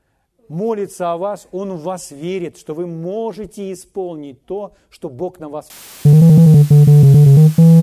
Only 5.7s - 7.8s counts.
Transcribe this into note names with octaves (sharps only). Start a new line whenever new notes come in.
D3
D#3
E3
D#3
E3
D#3
D3
D3
D3
C#3
D3
C#3
D#3
E3